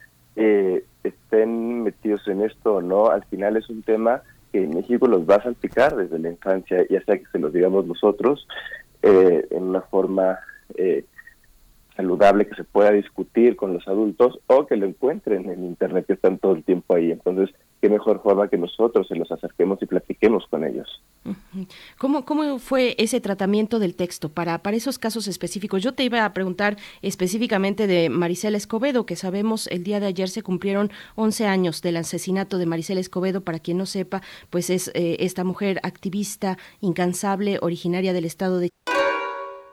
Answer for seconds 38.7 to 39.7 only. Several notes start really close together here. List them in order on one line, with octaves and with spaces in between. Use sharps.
B4 G4 C#5 A#4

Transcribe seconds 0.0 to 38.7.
eh, estén metidos en esto o no, al final es un tema que México los va a salpicar desde la infancia, ya sea que se los digamos nosotros eh, en una forma eh, saludable que se pueda discutir con los adultos o que lo encuentren en Internet que están todo el tiempo ahí. Entonces, qué mejor forma que nosotros se los acerquemos y platiquemos con ellos. ¿Cómo, ¿Cómo fue ese tratamiento del texto para, para esos casos específicos? Yo te iba a preguntar específicamente de Maricela Escobedo, que sabemos el día de ayer se cumplieron 11 años del asesinato de Maricela Escobedo. Para quien no sepa, pues es eh, esta mujer activista incansable, originaria del estado de